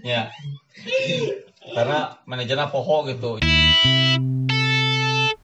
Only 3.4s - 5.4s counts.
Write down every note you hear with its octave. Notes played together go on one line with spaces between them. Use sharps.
D#2 E4
C3
A4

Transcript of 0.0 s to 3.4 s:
ya. Karena manajernya poho gitu.